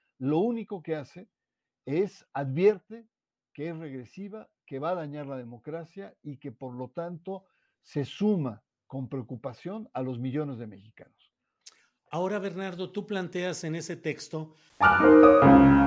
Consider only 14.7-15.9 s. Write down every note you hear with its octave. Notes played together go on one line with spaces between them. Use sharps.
G#5 A5 D6 F6 F#6
D#4 A#4 C5
C5 C#5 D6 D#6
C#2 C#3